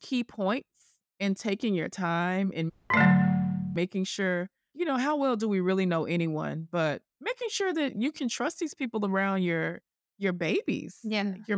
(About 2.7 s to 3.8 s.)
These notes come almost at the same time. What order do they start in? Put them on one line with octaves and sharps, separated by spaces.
G#2 A3 D3 F#3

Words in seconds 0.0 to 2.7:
key points and taking your time and